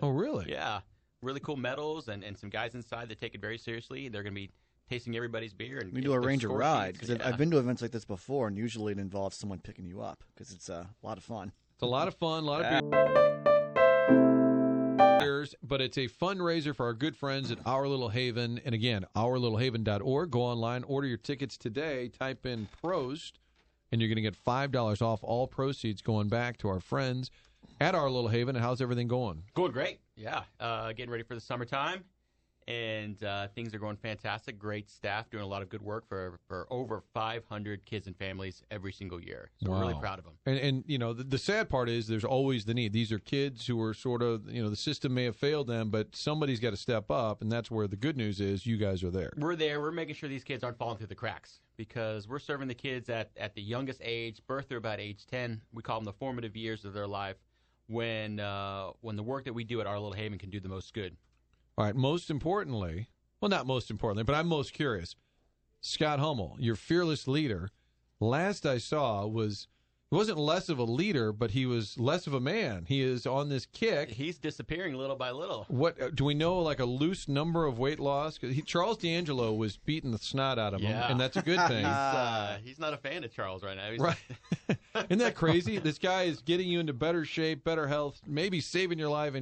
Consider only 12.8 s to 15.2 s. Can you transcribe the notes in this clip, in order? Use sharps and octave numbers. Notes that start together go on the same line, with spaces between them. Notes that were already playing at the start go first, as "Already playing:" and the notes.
Already playing: D3 A3 D4
C5 E5
C5
D5
D5
C5 E5
C3 A3 C4 E4
D5 G5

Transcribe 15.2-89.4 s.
of beers, but it's a fundraiser for our good friends at Our Little Haven. And again, ourlittlehaven.org. Go online, order your tickets today, type in Prost, and you're going to get $5 off all proceeds going back to our friends at Our Little Haven. And how's everything going? Going great. Yeah. Uh, getting ready for the summertime. And uh, things are going fantastic. Great staff doing a lot of good work for, for over 500 kids and families every single year. So we're really proud of them. And, and you know, the, the sad part is there's always the need. These are kids who are sort of, you know, the system may have failed them, but somebody's got to step up. And that's where the good news is you guys are there. We're there. We're making sure these kids aren't falling through the cracks because we're serving the kids at, at the youngest age, birth through about age 10. We call them the formative years of their life when, uh, when the work that we do at Our Little Haven can do the most good. All right. Most importantly, well, not most importantly, but I'm most curious. Scott Hummel, your fearless leader, last I saw was he wasn't less of a leader, but he was less of a man. He is on this kick. He's disappearing little by little. What uh, do we know? Like a loose number of weight loss. he, Charles D'Angelo was beating the snot out of him, and that's a good thing. He's, uh, he's not a fan of Charles right now. He's, Right. Isn't that crazy? This guy is getting you into better shape, better health, maybe saving your life, and